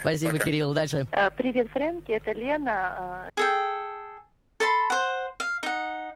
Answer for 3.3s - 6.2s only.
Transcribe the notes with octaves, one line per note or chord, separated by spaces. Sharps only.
G#4 A4 G5
A4 A5 B5 C6
C5 F#5
F5
D#4 F#5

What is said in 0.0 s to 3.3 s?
Спасибо, Пока. Кирилл. Дальше. Э, Привет, Фрэнки, это Лена.